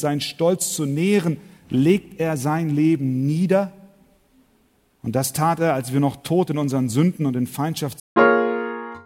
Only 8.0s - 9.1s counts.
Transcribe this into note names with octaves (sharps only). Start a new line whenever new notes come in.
A#3 F4 G#4 A#4 C#5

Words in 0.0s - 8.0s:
seinen Stolz zu nähren, legt er sein Leben nieder. Und das tat er, als wir noch tot in unseren Sünden und in Feindschaft